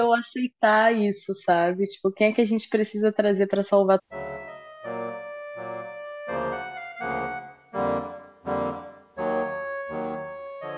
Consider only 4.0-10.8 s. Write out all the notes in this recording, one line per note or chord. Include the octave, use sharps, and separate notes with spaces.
D2 C#3 F#3 E5
D#5
A#2 F#3 A#3 D5
A#2 F#3 A#3
D2 C#3 F3 A#3 C5
F#5
F5
F5
D2 C#3 F3 A#3 F#5
F2 D3 G3 A#3
F2 D3 G3 A#3
D#2 D#3 F#3 C#5
D#2 D#3 F#3
D3 F3 D#5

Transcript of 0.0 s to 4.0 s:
eu aceitar isso, sabe? Tipo, quem é que a gente precisa trazer pra salvar